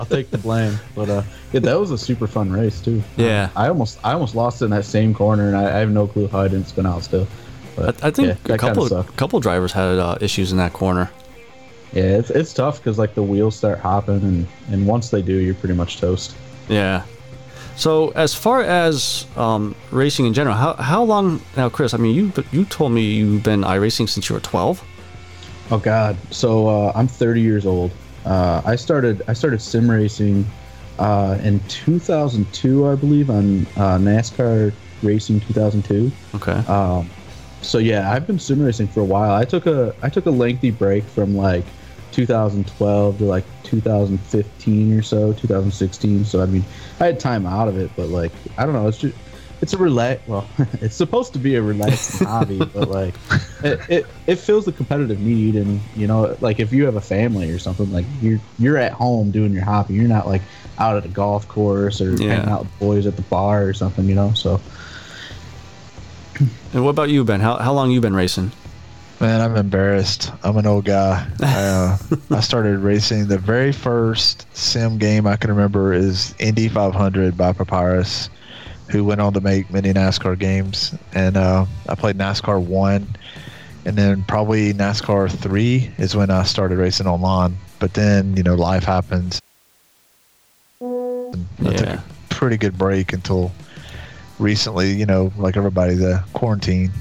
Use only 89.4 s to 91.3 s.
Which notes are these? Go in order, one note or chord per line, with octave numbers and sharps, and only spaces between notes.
B3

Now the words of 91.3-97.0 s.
And I took a pretty good break until recently, you know, like everybody, the quarantine.